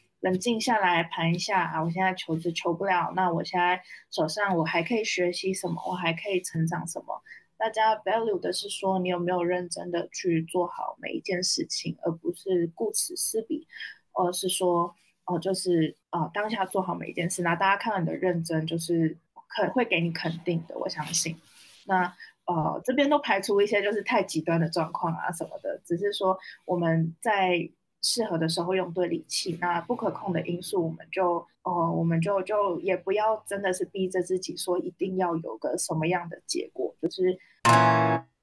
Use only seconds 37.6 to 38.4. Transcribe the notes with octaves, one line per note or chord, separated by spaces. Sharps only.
A#2 E3 C#4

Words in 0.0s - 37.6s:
冷静下来盘一下啊，我现在求职求不了，那我现在手上我还可以学习什么？我还可以成长什么？大家 value 的是说你有没有认真的去做好每一件事情，而不是顾此失彼，而是说哦，就是啊当下做好每一件事。那大家看到你的认真，就是肯会给你肯定的，我相信。那呃这边都排除一些就是太极端的状况啊什么的，只是说我们在。适合的时候用对理气，那不可控的因素，我们就哦，我们就就也不要真的是逼着自己说一定要有个什么样的结果，就是